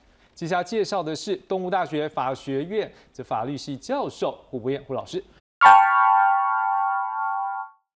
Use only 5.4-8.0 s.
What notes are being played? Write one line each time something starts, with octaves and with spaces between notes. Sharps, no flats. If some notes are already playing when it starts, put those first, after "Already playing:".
G5 A5 B5 C#6 F6